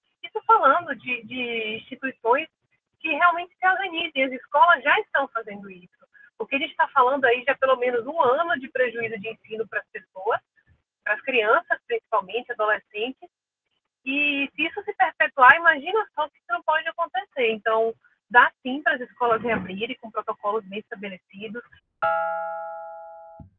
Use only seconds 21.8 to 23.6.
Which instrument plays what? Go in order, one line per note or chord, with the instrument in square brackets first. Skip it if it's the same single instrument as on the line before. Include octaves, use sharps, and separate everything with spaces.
[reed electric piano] E5 G#5 E6 F6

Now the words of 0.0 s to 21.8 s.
Isso falando de, de instituições que realmente se organizem. As escolas já estão fazendo isso. Porque a gente está falando aí já pelo menos um ano de prejuízo de ensino para as pessoas, para as crianças, principalmente, adolescentes, e se isso se perpetuar, imagina só que isso não pode acontecer. Então, dá sim para as escolas reabrirem com protocolos bem estabelecidos.